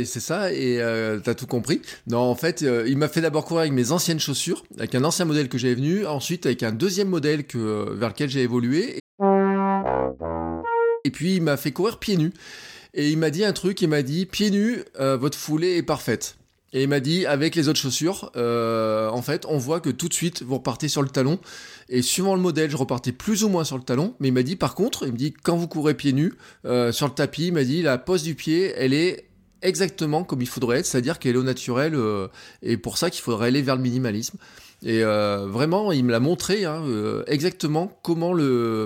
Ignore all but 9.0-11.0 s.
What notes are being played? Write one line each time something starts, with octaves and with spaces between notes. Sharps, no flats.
G3
C2
E2
A#4